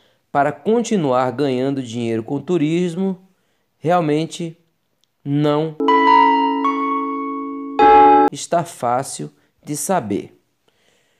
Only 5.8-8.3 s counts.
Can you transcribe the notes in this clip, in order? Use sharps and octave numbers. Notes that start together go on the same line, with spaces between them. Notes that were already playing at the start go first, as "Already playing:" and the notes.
Already playing: C#4 E4 A4
B5
A#5
C#6
D4 F#4 A4 G#5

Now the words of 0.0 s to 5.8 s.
para continuar ganhando dinheiro com o turismo realmente não